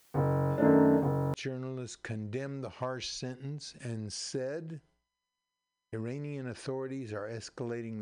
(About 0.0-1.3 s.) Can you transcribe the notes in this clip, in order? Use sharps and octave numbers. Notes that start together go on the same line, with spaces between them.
F#1
F#2 D#3 A3 D4
F#1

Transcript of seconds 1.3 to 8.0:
Journalists condemned the harsh sentence and said Iranian authorities are escalating